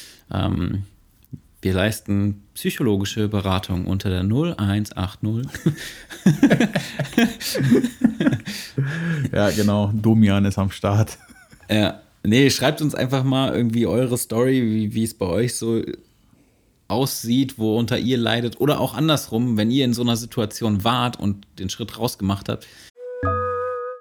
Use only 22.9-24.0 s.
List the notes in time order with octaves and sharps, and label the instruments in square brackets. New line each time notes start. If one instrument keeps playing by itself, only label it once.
[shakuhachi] B4
[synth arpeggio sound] F#2 A3 [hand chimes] D#6 G#6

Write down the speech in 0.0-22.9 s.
Ähm, wir leisten psychologische Beratung unter der 0180. ja, genau. Domian ist am Start. Ja, nee, schreibt uns einfach mal irgendwie eure Story, wie, wie es bei euch so aussieht, worunter ihr leidet. Oder auch andersrum, wenn ihr in so einer Situation wart und den Schritt rausgemacht habt.